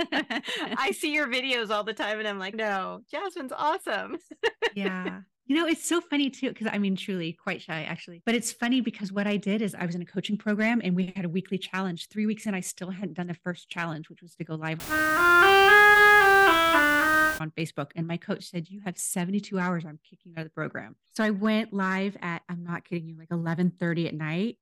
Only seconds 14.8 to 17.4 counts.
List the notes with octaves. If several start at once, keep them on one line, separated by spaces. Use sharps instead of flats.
D#4
F4
G4
G#4
G#4
G4
E4
D4
D#4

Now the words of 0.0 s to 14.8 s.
I see your videos all the time and I'm like, no, Jasmine's awesome. yeah. You know, it's so funny too, because I mean, truly quite shy actually. But it's funny because what I did is I was in a coaching program and we had a weekly challenge. Three weeks in, I still hadn't done the first challenge, which was to go live